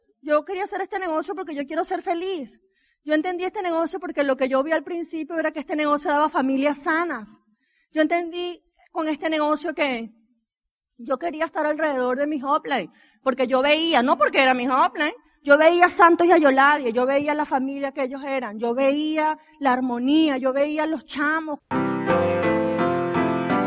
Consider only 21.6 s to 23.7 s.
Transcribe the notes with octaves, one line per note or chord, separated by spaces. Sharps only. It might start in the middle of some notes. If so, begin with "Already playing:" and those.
C3 E3 G3
G2 F3 C4 G4
E3 A3 C4
C3 F3 C4 F4
C3 F3 A3 E4
B2 G3 B3 D4